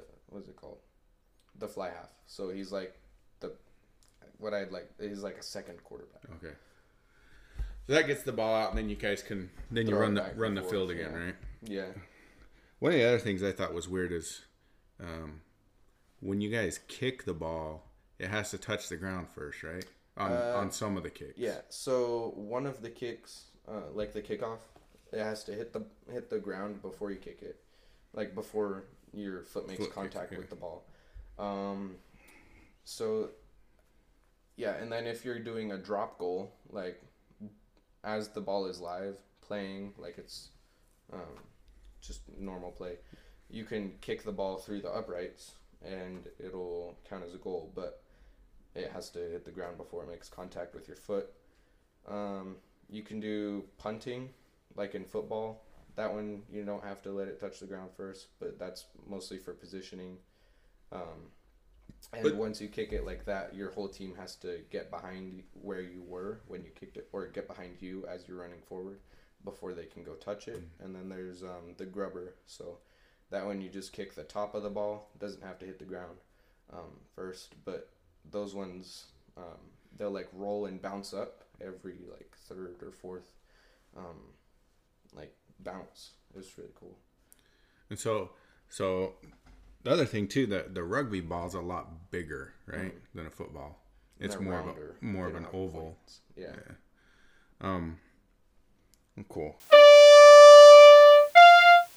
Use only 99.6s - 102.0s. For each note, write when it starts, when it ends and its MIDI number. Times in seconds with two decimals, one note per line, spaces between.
99.72 101.20 74
101.35 101.77 77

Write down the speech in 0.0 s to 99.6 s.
what's it called? The fly half. So he's like the what I'd like. He's like a second quarterback. Okay. So that gets the ball out, and then you guys can then you run the run the forth, field again, yeah. right? Yeah. One of the other things I thought was weird is um, when you guys kick the ball, it has to touch the ground first, right? On Uh, on some of the kicks. Yeah. So one of the kicks, uh, like the kickoff, it has to hit the hit the ground before you kick it, like before your foot makes Foot contact okay. with the ball. Um, so yeah, and then if you're doing a drop goal, like as the ball is live playing, like it's um, just normal play, you can kick the ball through the uprights and it'll count as a goal, but it has to hit the ground before it makes contact with your foot. Um, you can do punting, like in football. That one you don't have to let it touch the ground first, but that's mostly for positioning. Um, and But- once you kick it like that, your whole team has to get behind where you were when you kicked it, or get behind you as you're running forward before they can go touch it. And then there's um, the grubber. So that one you just kick the top of the ball, doesn't have to hit the ground um, first. But those ones, um, they'll like roll and bounce up every like third or fourth, um, like bounce. It was really cool. And so so the other thing too, the the rugby ball's a lot bigger, right, than a football. It's more rounder. of a more They of an oval. points. Yeah. Um, cool.